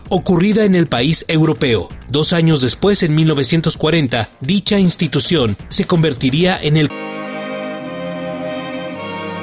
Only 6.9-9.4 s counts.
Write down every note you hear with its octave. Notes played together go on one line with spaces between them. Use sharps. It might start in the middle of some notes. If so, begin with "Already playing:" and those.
Already playing: D#3 G#3 C4 D#4 A#4 C#5
C5 D#5
F2 C#3 F3 C4 D#4 C5 D#5
C5 D#5
G2 F3 G#3 D#4 A#4 C#5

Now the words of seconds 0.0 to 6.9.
ocurrida en el país europeo. Dos años después, en 1940, dicha institución se convertiría en el